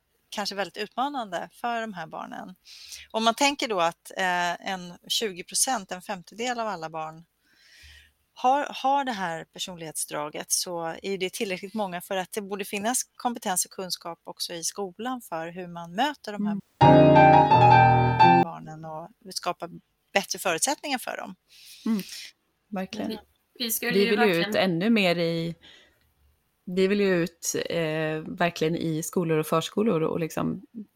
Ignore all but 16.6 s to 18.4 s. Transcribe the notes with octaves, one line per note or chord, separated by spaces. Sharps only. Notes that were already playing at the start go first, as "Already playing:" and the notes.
F2 D3 G3 C4 D#4 G#5 A#5
G5 A5
G#5 A#5
E1 E2 B2 A5
G#5
G5 A5
C3 F3 G5 A5